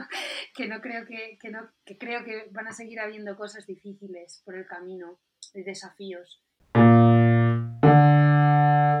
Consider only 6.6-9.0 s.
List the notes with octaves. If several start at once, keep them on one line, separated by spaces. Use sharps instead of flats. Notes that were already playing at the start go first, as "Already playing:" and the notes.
A#2
D3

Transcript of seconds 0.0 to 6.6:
que no creo que, no, que creo que van a seguir habiendo cosas difíciles por el camino, de desafíos.